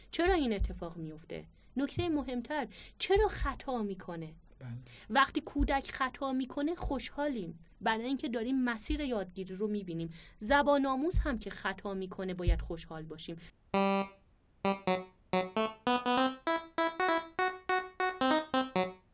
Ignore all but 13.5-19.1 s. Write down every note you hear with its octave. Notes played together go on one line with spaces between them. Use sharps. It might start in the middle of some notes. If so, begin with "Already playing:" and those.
G3
G3
F#3
F#3
A3
B3
B3
C4
E4
E4
F#4
E4
F#4
F#4
F#4
C4
D#4
C4
F#3